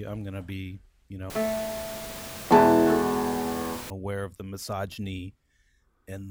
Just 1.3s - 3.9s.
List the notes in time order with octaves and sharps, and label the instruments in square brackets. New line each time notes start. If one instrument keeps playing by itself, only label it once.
[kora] A3 A4
[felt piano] E2 G#3 A5 [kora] B2 E3 D#4
[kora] F#4 A4